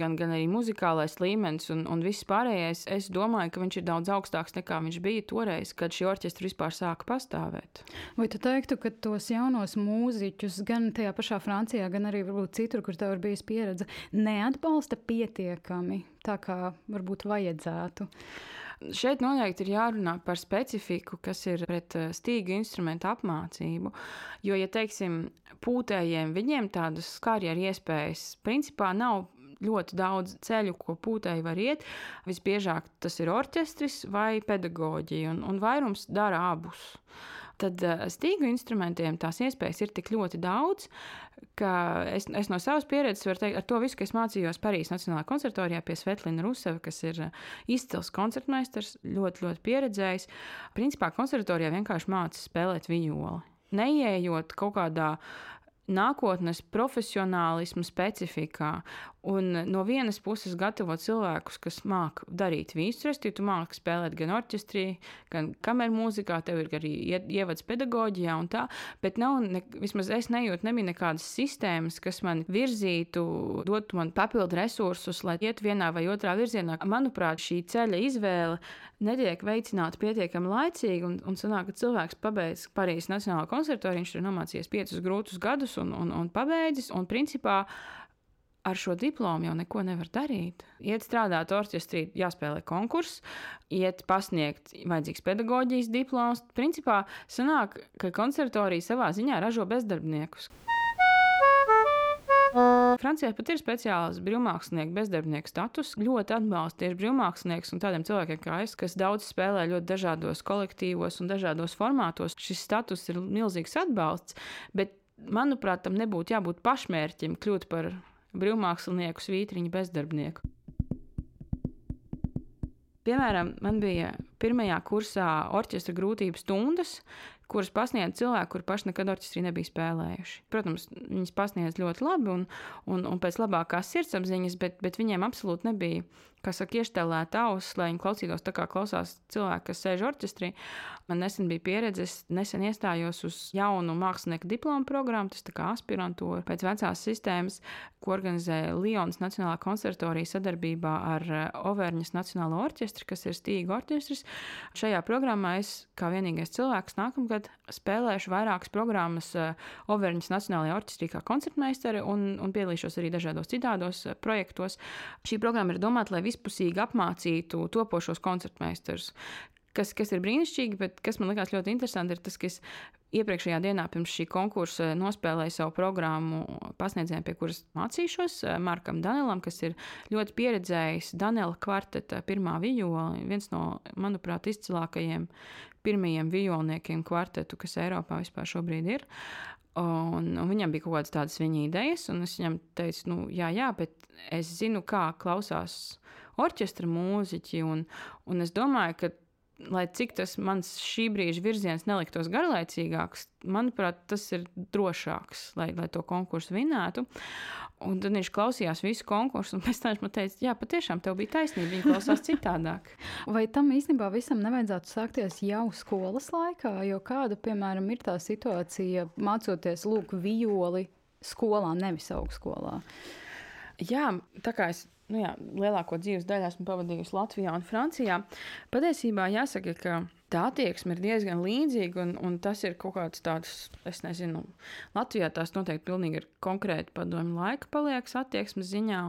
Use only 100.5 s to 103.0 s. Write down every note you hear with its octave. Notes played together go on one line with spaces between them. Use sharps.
A#5
F#5
C#5
A4
D5
C#5
B3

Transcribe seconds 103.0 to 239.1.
Francijā pat ir speciāls brīvmākslinieku bezdarbnieku status. Ļoti atbalsta tieši brīvmākslinieks un tādiem cilvēkiem kā es, kas daudz spēlē ļoti dažādos kolektīvos un dažādos formātos. Šis status ir milzīgs atbalsts, bet manuprāt, tam nebūtu jābūt pašmērķim kļūt par brīvmākslinieku svītriņu bezdarbnieku. Piemēram, man bija pirmajā kursā orķestra grūtības stundas, kuras pasniedz cilvēki, kuri paši nekad orķestrī nebija spēlējuši. Protams, viņas pasniedz ļoti labi un, un, un pēc labākās sirdsapziņas, bet, bet viņiem absolūti nebija, kā saka, ieštelēta auss, lai viņi klausītos tā, kā klausās cilvēki, kas sēž orķestrī. Man nesen bija pieredze, es nesen iestājos uz jaunu mākslinieku diplomu programmu, tas kā aspirantūra pēc vecās sistēmas, ko organizē Lionas Nacionālā konservatorija sadarbībā ar eh, Overņas Nacionālo orķestri, kas ir stīga orķestris. Šajā programmā es kā vienīgais cilvēks nākamgad spēlēšu vairākas programmas eh, Overņas Nacionālajā orķestrī kā koncertmeistare un, un piedalīšos arī dažādos citādos eh, projektos. Šī programma ir domāta, lai vispusīgi apmācītu topošos koncertmeistarus. Kas, kas ir brīnišķīgi, bet kas man likās ļoti interesanti, ir tas, ka es iepriekšējā dienā pirms šī konkursa nospēlēju savu programmu pasniedzējiem, pie kuras mācīšos, eh, Markam Danelam, kas ir ļoti pieredzējis Danela kvarteta pirmā vijola, viens no, manuprāt, izcilākajiem pirmajiem vijolniekiem kvartetu, kas Eiropā vispār šobrīd ir. Un, un viņam bija kaut kādas tādas viņa idejas, un es viņam teicu, nu, jā, jā, bet es zinu, kā klausās orķestra mūziķi, un, un es domāju, ka lai cik tas mans šī brīža virziens neliktos garlaicīgāks, manuprāt, tas ir drošāks, lai, lai to konkursu vinētu. Un tad viņš klausījās visu konkursu, un pēc tam viņš man teica, jā, patiešām tev bija taisnība, viņi klausās citādāk. Vai tam īstenībā visam nevajadzētu sākties jau skolas laikā? Jo kāda, piemēram, ir tā situācija mācoties lūk violi skolā, nevis augstskolā? Jā, tā kā es nu jā, lielāko dzīves daļu esmu pavadījusi Latvijā un Francijā. Patiesībā jāsaka, ka tā attieksme ir diezgan līdzīga, un, un tas ir kaut kāds tāds, es nezinu, Latvijā tās noteikti pilnīgi ir konkrēti padomju laika paliekas attieksmes ziņā,